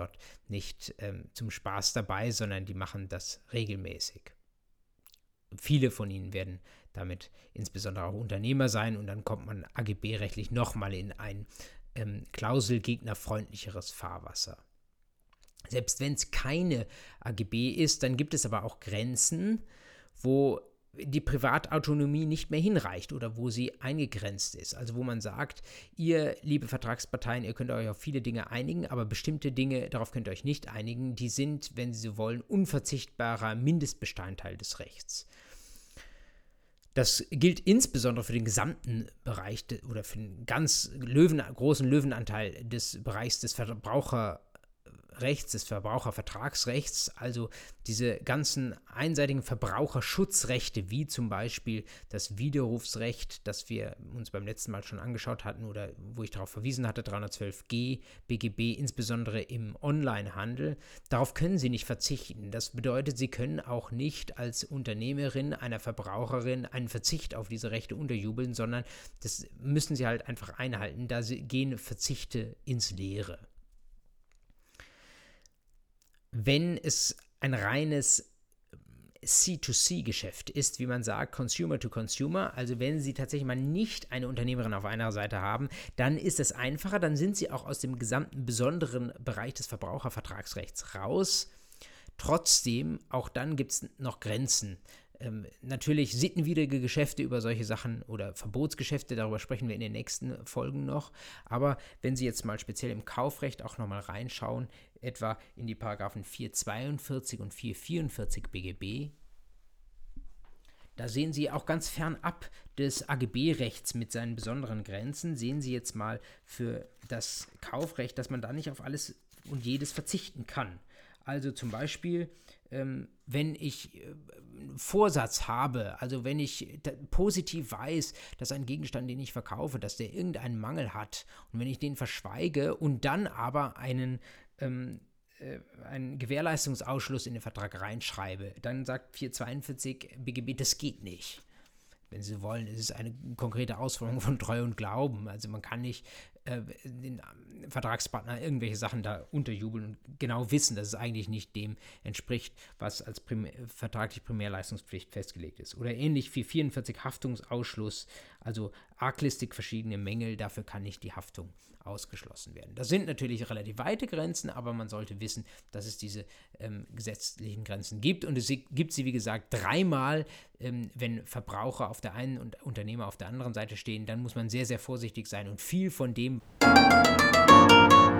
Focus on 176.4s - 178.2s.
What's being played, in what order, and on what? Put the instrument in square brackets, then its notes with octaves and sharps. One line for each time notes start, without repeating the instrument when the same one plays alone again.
[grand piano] F1 E2 E3 A#3 C#4 [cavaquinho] F5
[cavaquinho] G5
F5
E5
D5
E5
[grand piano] A1 G2 F3 A#3 D4 [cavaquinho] C#5
[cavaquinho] A#4
C#5